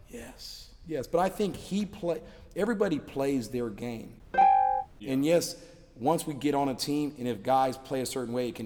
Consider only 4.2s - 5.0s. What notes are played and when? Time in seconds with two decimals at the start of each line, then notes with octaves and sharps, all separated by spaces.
4.34 C5
4.38 G5
4.41 G#5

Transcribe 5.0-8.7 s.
And yes, once we get on a team and if guys play a certain way, it can